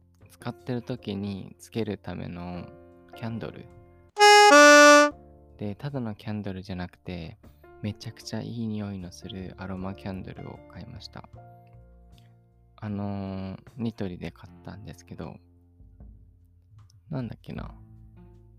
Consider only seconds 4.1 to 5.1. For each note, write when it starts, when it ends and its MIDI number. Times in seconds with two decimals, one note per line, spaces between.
4.19 4.48 68
4.51 5.03 62